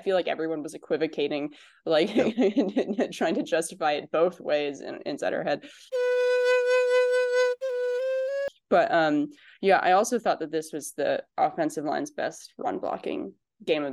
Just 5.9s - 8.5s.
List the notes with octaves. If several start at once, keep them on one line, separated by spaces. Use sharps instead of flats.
C5
B4
C5
B4
C5
C#5